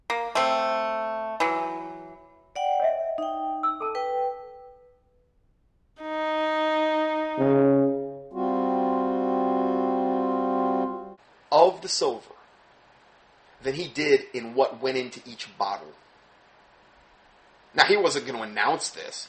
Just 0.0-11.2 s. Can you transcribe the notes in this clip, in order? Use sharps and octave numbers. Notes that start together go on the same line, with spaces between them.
A#3
A3 C4
E3 F#3
D5 F#5 G5
C#5 D#5 E5
D#4 G5
E6
A4 A5
B4 G5
D#4
C#3
G3 C4 F4 F#4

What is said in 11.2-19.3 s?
of the silver than he did in what went into each bottle. Now, he wasn't going to announce this.